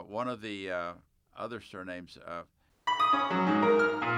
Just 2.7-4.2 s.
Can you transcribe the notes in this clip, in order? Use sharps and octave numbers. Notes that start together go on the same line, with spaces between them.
B5
D#6
C#4
F#3
G#2
A#4
F6
A#2